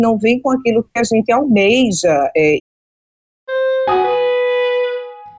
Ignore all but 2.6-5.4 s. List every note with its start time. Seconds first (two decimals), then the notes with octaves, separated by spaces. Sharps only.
3.49 C5
3.87 F#4 G#5 D#6
4.04 B4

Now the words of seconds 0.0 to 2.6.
não vem com aquilo que a gente almeja é,